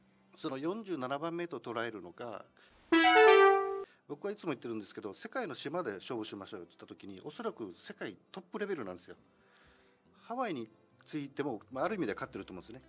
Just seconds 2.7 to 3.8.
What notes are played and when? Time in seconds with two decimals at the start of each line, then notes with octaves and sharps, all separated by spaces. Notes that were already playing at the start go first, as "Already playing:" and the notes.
2.92 E4
3.04 F#5
3.15 A4
3.27 G4